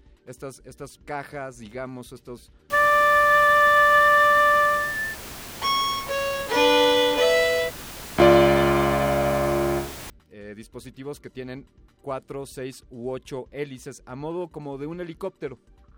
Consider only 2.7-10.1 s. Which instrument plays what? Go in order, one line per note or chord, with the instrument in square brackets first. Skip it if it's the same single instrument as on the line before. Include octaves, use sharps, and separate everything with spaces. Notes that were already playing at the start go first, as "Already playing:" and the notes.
[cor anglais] D5 [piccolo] A6
[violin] C#6
C#5
D4 B4
B4 E5
[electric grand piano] C#2 F4 D5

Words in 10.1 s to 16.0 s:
eh, dispositivos que tienen cuatro, seis u ocho hélices a modo como de un helicóptero.